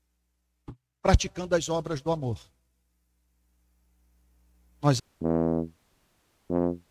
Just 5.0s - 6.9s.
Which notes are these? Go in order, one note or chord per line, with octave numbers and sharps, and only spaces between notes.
E2
F2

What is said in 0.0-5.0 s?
praticando as obras do amor. Nós